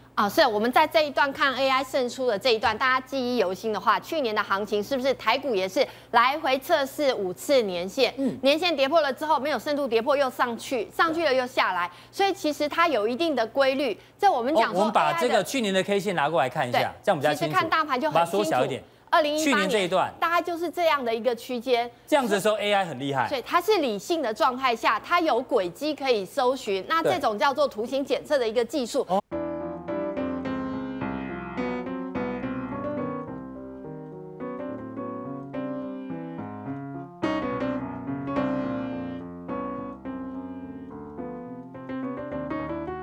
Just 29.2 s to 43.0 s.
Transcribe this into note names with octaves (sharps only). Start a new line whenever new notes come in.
E2 D4 E4
F3
G3 D4 E4
F2 C4 D4
C#2 C4
C#2
C2
F3
F#3 B3
F#3 C4
C2 B3
B2 C4
G2 C#4
D4
D#3 B3 C#4
C2 C4
G3
D#3
F#3
F#3 B3 C#4
C4 D4
A2
C4
F#3 B3 C#4
C#3
G3 C4 D4
G3
E3
G#2
C#3
F3
C2 C#4 D#4
B3 C#4
B2
C4 D4
F#2
C#3
C#4
C2 C4 D4
A#2
F2
F2
C2 B3 C#4
C2
F#2 C4
F#2
D2
D2
F3 B3
C3
C3 C4
C4
C3 B3 C#4
C4 D4
D#2 C4 D4
C#4 D#4
D#2
D4 E4
F#4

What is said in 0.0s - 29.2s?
啊，是我们在这一段看 AI 胜出的这一段，大家记忆犹新的话，去年的行情是不是台股也是来回测试五次年线？嗯，年线跌破了之后，没有深度跌破又上去，上去了又下来，所以其实它有一定的规律。这我们讲说，我们把这个去年的 K 线拿过来看一下，这样比较清楚。其实看大盘就很清楚。把它缩小一点。二零一八年这一段。大概就是这样的一个区间，这样子的时候 AI 很厉害，所以它是理性的状态下，它有轨迹可以搜寻，那这种叫做图形检测的一个技术，